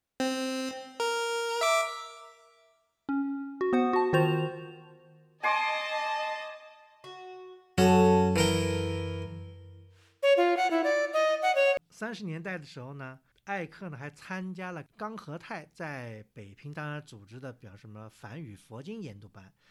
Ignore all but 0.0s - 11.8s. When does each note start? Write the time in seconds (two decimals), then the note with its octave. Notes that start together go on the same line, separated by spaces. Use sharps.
0.20 C4
1.00 A#4
1.61 E5 D6
3.09 C#4
3.61 F#4
3.73 B3 C5 F#5
3.93 F#4 A5
4.13 D#3 F4 F#4 C5 F7
5.43 D#5 G#5 A5 C6 D6
7.04 F#4
7.78 F#2 C#4 F#4 A4 A5
8.36 E3 A#4 G5
10.23 C#5
10.37 F4
10.57 F#5
10.71 E4
10.84 D5
11.13 D#5
11.42 F#5
11.55 C#5